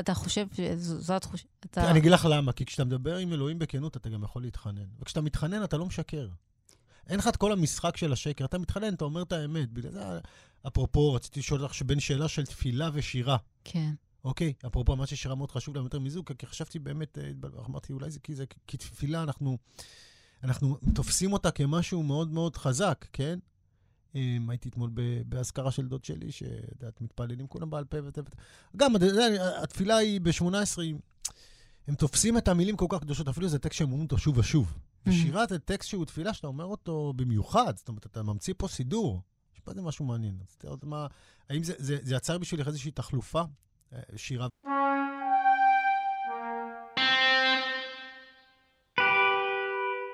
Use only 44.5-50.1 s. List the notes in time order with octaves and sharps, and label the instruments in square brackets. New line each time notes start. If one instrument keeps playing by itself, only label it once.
[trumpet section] C#4
G5
A#3
[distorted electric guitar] C4
[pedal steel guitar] G4 B4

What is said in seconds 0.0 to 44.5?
אתה חושב שזו התחושה... אתה... אני אגיד לך למה, כי כשאתה מדבר עם אלוהים בכנות, אתה גם יכול להתחנן. וכשאתה מתחנן, אתה לא משקר. אין לך את כל המשחק של השקר, אתה מתחנן, אתה אומר את האמת. בגלל זה, אפרופו, רציתי לשאול אותך שבין שאלה של תפילה ושירה. כן. אוקיי, אפרופו, מה ששירה מאוד חשוב להם יותר מזוג, כי חשבתי באמת, אה, אמרתי, אולי זה כי זה, כי תפילה, אנחנו, אנחנו תופסים אותה כמשהו מאוד מאוד חזק, כן? הייתי אתמול באזכרה של דוד שלי, שאת יודעת, מתפללים כולם בעל פה וטבת. גם, אתה יודע, התפילה היא ב-18, הם תופסים את המילים כל כך קדושות, אפילו זה טקסט שהם אומרים אותו שוב ושוב. Mm-hmm. שירה זה טקסט שהוא תפילה שאתה אומר אותו במיוחד, זאת אומרת, אתה ממציא פה סידור. יש פה איזה משהו מעניין. אז תראה מה, האם זה, זה, זה יצר בשבילך איזושהי תחלופה, אה, שירה